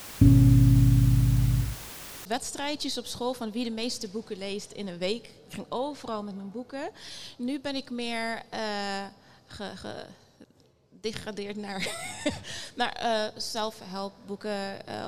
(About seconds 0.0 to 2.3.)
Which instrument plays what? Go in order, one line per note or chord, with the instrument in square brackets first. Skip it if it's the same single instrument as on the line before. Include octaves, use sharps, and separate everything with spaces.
[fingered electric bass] G#1 B2 C#4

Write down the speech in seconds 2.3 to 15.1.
wedstrijdjes op school van wie de meeste boeken leest in een week. Ik ging overal met mijn boeken. Nu ben ik meer eh ge- gedegradeerd naar, naar eh self-help-boeken eh,